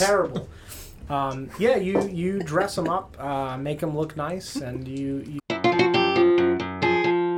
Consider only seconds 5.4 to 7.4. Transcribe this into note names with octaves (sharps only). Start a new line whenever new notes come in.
F#2 E4
F4
F3
F#4
F#2 G4
F3
F#2
F#2
F3 G#4
F3